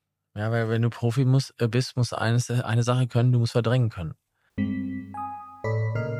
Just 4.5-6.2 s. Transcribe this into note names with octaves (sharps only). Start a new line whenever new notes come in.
G2 G#3 C4 B6
G#5 D#6
A2 A4 C#5 D5 B5 B6
A#2 C#3 A#4 D#5 F6 C7